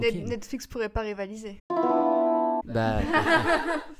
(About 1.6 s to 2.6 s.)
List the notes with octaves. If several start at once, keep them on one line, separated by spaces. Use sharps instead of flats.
F4
E4
B3
D4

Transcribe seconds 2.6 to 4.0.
Bah,